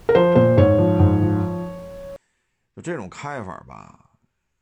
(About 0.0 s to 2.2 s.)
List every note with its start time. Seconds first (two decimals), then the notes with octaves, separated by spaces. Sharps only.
0.09 A#4
0.15 F3 C5
0.35 A#2 C5
0.57 G#2 C#5
0.79 F3
1.00 G#2
1.22 F3